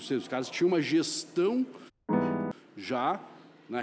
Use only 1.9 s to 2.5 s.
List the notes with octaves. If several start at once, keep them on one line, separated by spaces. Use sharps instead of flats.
G#2 E3 G3 B3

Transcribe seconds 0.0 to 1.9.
Ou seja, os caras tinham uma gestão